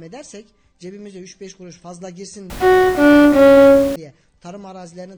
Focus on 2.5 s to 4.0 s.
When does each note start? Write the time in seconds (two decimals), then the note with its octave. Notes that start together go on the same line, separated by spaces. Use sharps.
2.61 F#4
2.98 D4
3.35 C#4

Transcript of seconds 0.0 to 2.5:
edersek cebimize 3-5 kuruş fazla girsin